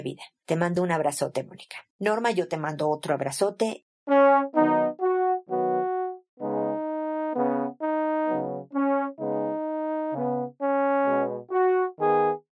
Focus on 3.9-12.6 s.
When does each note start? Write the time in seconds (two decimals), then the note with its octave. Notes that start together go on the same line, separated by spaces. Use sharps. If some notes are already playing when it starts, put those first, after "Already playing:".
4.08 C#4
4.55 D#3 F#3 B3 D#4
5.01 F#4
5.47 D#3 F#3 B3 F#4
6.40 C#3 G#3 B3 D#4
7.34 C#3 B3
7.80 D#4
8.26 C#3 F#3 B3
8.73 C#4
9.19 C#3 G#3 B3 D#4
10.12 C#3 B3
10.59 C#4
11.06 B2 G#3 B3
11.51 F#4
11.98 D#3 B3 G#4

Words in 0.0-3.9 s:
vida. Te mando un abrazote, Mónica. Norma, yo te mando otro abrazote.